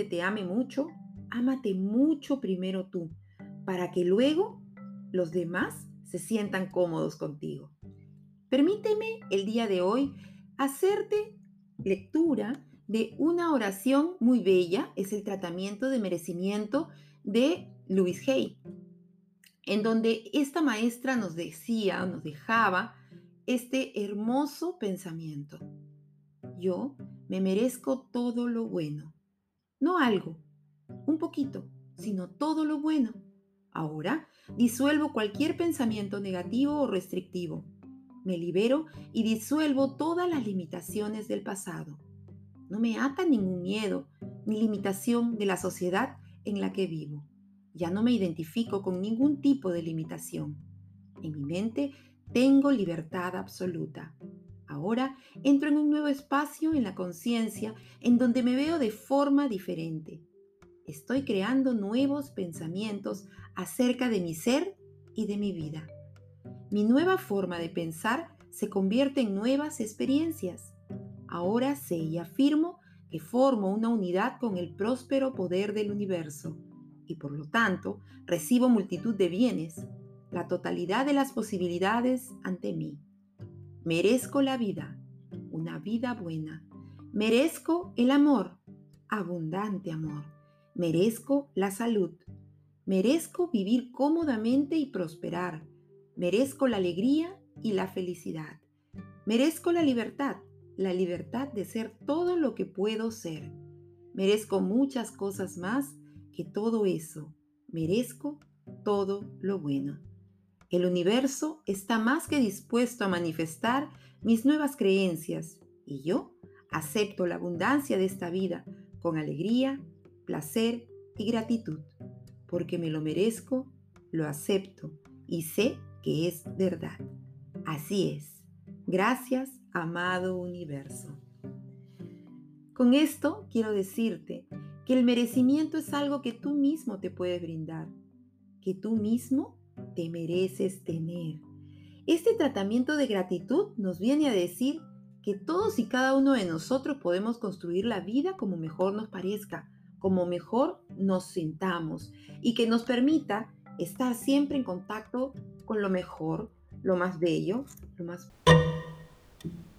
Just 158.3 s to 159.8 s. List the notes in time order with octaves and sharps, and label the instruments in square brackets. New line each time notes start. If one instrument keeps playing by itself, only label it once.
[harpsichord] B4 C5 D5 A#5